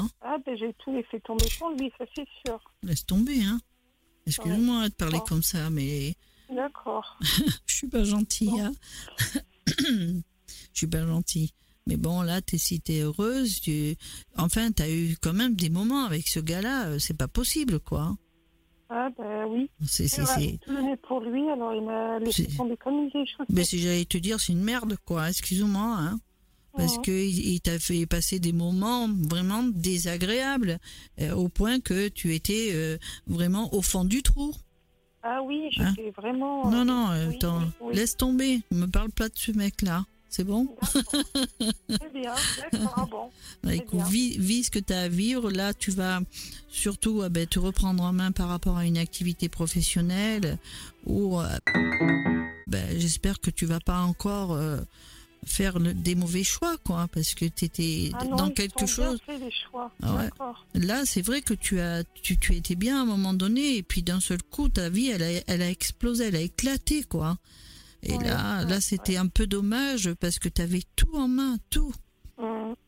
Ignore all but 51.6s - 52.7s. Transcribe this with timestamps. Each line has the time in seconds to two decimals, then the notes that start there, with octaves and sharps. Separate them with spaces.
51.67 B6
51.74 E2 A#6
51.92 C7
52.00 C#3 E3
52.08 A#6
52.26 E2